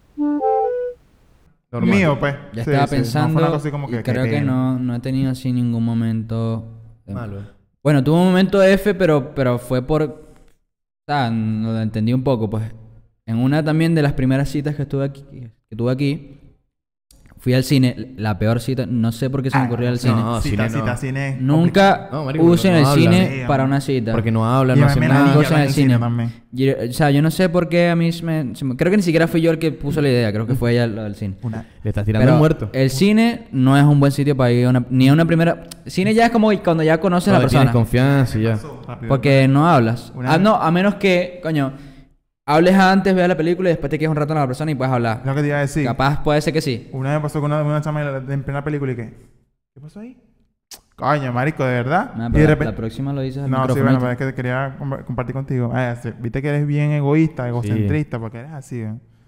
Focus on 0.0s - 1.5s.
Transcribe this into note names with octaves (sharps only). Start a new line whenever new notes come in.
D4
A4 C5 G5
B4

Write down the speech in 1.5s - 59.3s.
Normal. mío, pues. Ya Sí, estaba sí, pensando No así como y que. creo que no, no he tenido así ningún momento... de- Malo. Bueno, tuve un momento F, pero, pero fue por... No lo entendí un poco, pues. En una también de las primeras citas que estuve aquí, que tuve aquí, fui al cine, la peor cita, no sé por qué se me Ah, ocurrió al no, cine. no, cita, cine no. cita, cine. Nunca No, marico, usen no el hablan. cine Sí, para una cita. Porque no hablan, no hacen la nada. nada. niña Cosa en el cine. también. Y, o sea, yo no sé por qué a mí se me, se me- Creo que ni siquiera fui yo el que puso la idea, creo que fue ella lo del cine. Una. Le estás tirando Pero el muerto. el cine no es un buen sitio para ir a una, ni a una primera... Cine ya es como cuando ya conoces a la Cuando tienes persona. confianza y ya. Rápido. Porque no hablas. Una Ah, vez- no, a menos que, coño, hables antes, veas la película y después te quedes un rato con la persona y puedes hablar. Es lo que te iba a decir. Capaz puede ser que sí. Una vez me pasó con una, una chama en, plena película y que. ¿Qué pasó ahí? Coño, marico, de verdad. Nah, y pero de la- repente. la próxima lo dices al No, sí, bueno, pero es que quería com- compartir contigo. Ah, sí, Viste que eres bien egoísta, egocentrista, porque eres así, ¿eh?